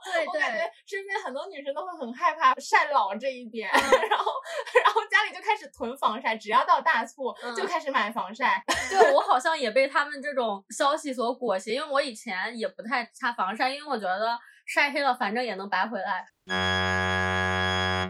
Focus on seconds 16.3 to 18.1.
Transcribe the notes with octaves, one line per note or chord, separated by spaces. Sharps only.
F#2 G#6